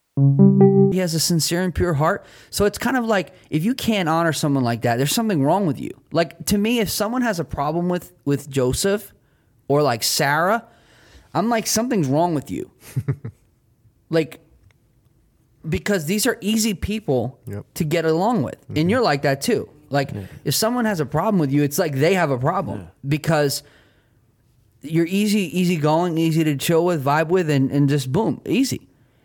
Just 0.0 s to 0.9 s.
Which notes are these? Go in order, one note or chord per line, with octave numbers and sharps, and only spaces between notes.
C#3
G3
G4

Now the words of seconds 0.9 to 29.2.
He has a sincere and pure heart. So it's kind of like if you can't honor someone like that, there's something wrong with you. Like to me, if someone has a problem with with Joseph or like Sarah, I'm like something's wrong with you. like because these are easy people yep. to get along with. Mm-hmm. And you're like that too. Like yeah. if someone has a problem with you, it's like they have a problem yeah. because you're easy, easy going, easy to chill with, vibe with, and, and just boom, easy.